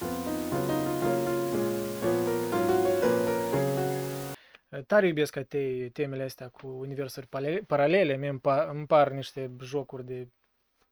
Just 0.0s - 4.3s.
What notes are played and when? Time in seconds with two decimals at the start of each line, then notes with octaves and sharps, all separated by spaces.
0.01 F2 F3 B3 F4
0.26 D#4
0.52 C#3 F#3 B3 F4
0.69 D#4
0.86 F4
1.02 C#3 F#3 A#3 C#4 F4
1.26 F4
1.52 A#2 G#3 C#4
2.02 A#2 F3 B3 C#5
2.27 A#4
2.52 G#2 F#3 C#4 F4
2.69 F#4
2.85 C#5
3.02 A#2 F3 A#3 C#4 B4
3.27 A#4
3.52 C#3 F#3 C#4 G#4
3.77 F#4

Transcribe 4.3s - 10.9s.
uh, tare iubesc te, temele astea cu universuri paralele, mi îmi par, îmi par niște jocuri de